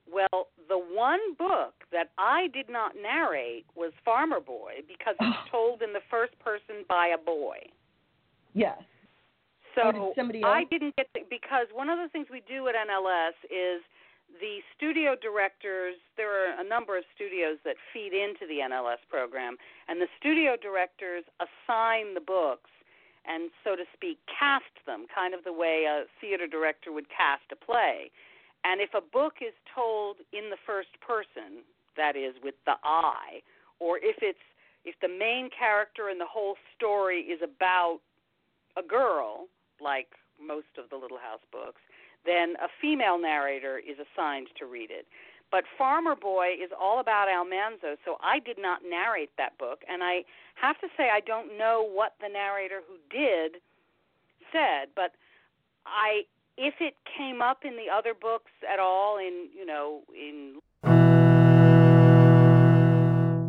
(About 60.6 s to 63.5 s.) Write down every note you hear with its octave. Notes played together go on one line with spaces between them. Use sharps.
B2 E3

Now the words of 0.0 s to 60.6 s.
Well, the one book that I did not narrate was Farmer Boy because it's told in the first person by a boy. Yes. So did somebody I didn't get to, because one of the things we do at NLS is the studio directors. There are a number of studios that feed into the NLS program, and the studio directors assign the books and, so to speak, cast them, kind of the way a theater director would cast a play. And if a book is told in the first person, that is with the I, or if it's if the main character in the whole story is about a girl, like most of the Little House books, then a female narrator is assigned to read it. But Farmer Boy is all about Almanzo, so I did not narrate that book, and I have to say I don't know what the narrator who did said, but I if it came up in the other books at all in you know in